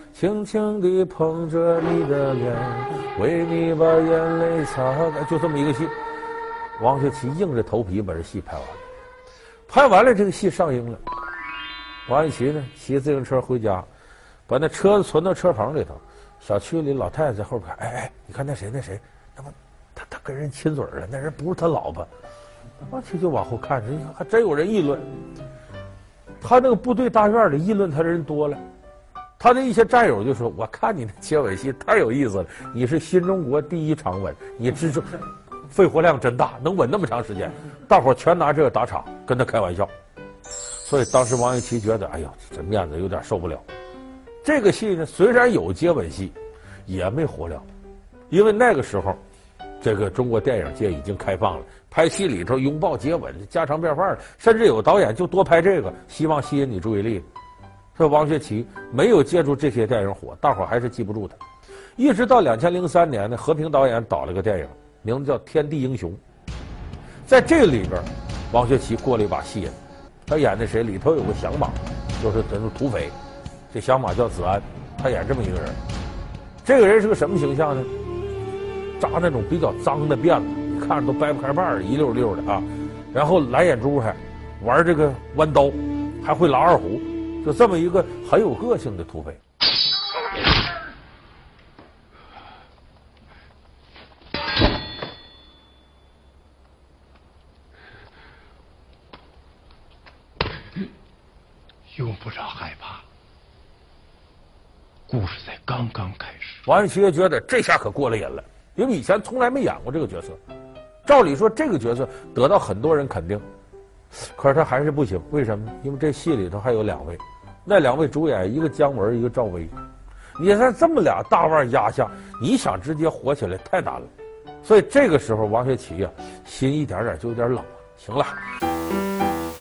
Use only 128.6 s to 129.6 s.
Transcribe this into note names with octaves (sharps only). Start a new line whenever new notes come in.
E2 G5
G3
E2 G5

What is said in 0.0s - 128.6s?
轻轻地捧着你的脸，为你把眼泪擦干。就这么一个戏，王学圻硬着头皮把这戏拍完了。拍完了，这个戏上映了。王学圻呢，骑自行车回家，把那车子存到车棚里头。小区里老太太在后边看，哎哎，你看那谁那谁。那么，他他跟人亲嘴了，那人不是他老婆。王七就往后看，人还真有人议论。他那个部队大院里议论他的人多了，他的一些战友就说：“我看你那接吻戏太有意思了，你是新中国第一长吻，你这这肺活量真大，能吻那么长时间。”大伙全拿这个打岔，跟他开玩笑。所以当时王学圻觉得，哎呀，这面子有点受不了。这个戏呢，虽然有接吻戏，也没火了。因为那个时候，这个中国电影界已经开放了，拍戏里头拥抱接吻家常便饭了，甚至有导演就多拍这个，希望吸引你注意力。说王学圻没有借助这些电影火，大伙还是记不住他。一直到两千零三年呢，和平导演导了个电影，名字叫《天地英雄》。在这里边，王学圻过了一把戏，他演的谁？里头有个响马，就是等于土匪，这响马叫子安，他演这么一个人。这个人是个什么形象呢？扎那种比较脏的辫子，你看着都掰不开瓣，一溜溜的啊。然后蓝眼珠还玩这个弯刀，还会拉二胡，就这么一个很有个性的土匪。用不着害怕，故事才刚刚开始。王学圻也觉得这下可过了瘾了，因为以前从来没演过这个角色。照理说，这个角色得到很多人肯定，可是他还是不行。为什么？因为这戏里头还有两位，那两位主演，一个姜文，一个赵薇。你看这么俩大腕压下，你想直接火起来太难了。所以这个时候，王学圻呀，心一点点就有点冷了。行了，